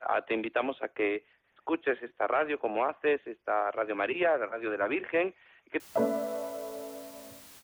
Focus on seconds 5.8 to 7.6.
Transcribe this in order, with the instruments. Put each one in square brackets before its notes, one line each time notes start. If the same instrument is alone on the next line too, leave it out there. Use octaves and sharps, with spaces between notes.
[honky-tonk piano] A3 C#4 B4 D5 E5